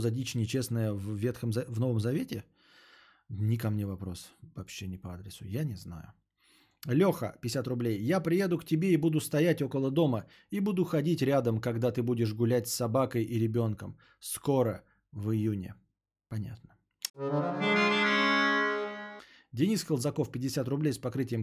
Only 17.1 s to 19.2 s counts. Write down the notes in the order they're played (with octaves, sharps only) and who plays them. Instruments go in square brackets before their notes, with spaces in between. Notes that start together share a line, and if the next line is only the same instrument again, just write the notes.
[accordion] C#3
D3
F3
F#3
[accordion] G#3 [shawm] D4
[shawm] F4
D4
C#4